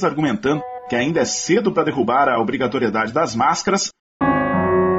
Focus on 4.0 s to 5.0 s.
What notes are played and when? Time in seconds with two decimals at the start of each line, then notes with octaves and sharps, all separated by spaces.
4.21 G#1 C#4
4.53 F#2
4.64 F#4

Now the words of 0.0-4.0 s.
argumentando que ainda é cedo para derrubar a obrigatoriedade das máscaras,